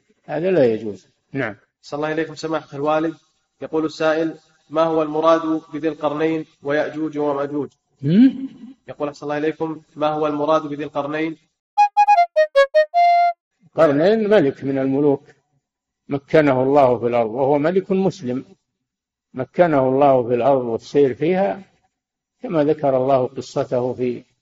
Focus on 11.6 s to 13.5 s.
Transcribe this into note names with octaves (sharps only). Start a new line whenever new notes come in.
G#5
G#5
G#5
F5
D#5
C#5
D#5
F5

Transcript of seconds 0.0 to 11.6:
هذا لا يجوز. نعم. صلى الله إليكم سماحة الوالد. يقول السائل ما هو المراد بذي القرنين ويأجوج ومأجوج؟ يقول أحسن الله إليكم ما هو المراد بذي القرنين؟